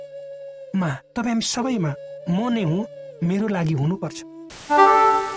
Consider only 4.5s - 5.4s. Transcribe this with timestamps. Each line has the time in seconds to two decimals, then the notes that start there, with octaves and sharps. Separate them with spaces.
4.70 D4
4.78 G4
4.85 A4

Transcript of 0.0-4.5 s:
मा तपाईँ हामी सबैमा म नै हुँ मेरो लागि हुनुपर्छ